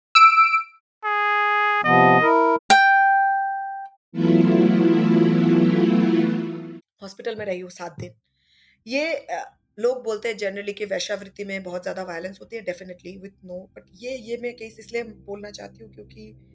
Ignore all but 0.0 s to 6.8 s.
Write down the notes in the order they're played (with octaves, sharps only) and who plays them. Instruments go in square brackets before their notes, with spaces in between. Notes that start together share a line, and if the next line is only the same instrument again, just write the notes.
[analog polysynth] E6 D7
[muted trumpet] G#4
[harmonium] C3 F3 B3 [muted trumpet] D#5
[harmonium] E4 A#4
[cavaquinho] G5
[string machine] E3 F#3 A3 B3 E4 F4